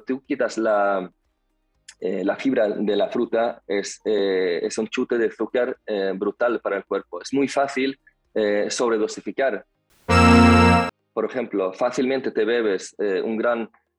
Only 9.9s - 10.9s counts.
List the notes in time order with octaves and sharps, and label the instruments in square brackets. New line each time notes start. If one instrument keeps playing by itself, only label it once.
[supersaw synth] F2 A#3 E6 E7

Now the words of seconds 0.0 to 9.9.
tú quitas la, eh, la fibra de la fruta es, eh, es un chute de azúcar eh, brutal para el cuerpo. Es muy fácil sobredosificar.